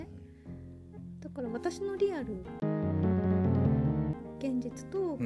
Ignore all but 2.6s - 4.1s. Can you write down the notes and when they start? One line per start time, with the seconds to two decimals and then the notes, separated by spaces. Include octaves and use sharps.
2.62 D#3 G#3
2.83 F#2
3.03 F#3 A3
3.17 G#3
3.24 F#2
3.31 G#3
3.44 C3 A3
3.55 G#3
3.65 D2 A3
3.85 D#3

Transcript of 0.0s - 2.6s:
はいだから私のリアル